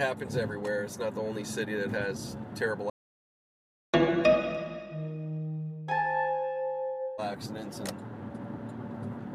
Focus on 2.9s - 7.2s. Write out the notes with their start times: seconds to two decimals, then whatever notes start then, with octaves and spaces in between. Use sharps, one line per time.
3.94 E3
4.25 D#5
4.90 D#3
5.88 C5 G#5 A5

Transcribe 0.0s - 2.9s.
happens everywhere. It's not the only city that has terrible